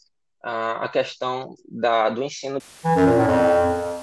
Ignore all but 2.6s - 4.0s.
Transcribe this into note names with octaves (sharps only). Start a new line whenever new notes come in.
E3
F#2
A#2
A2
F2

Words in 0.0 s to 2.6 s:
a, a questão da, do ensino